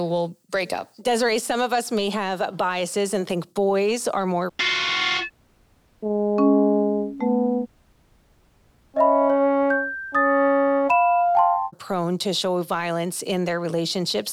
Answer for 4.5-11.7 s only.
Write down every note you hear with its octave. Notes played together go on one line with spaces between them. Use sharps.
F4 F#4
G#3
C#4
A3 B3
C#4 D#5 E5 B5
C#5
G6
C#4 D#6 A6
F5 B5 E7
G5 A5 C6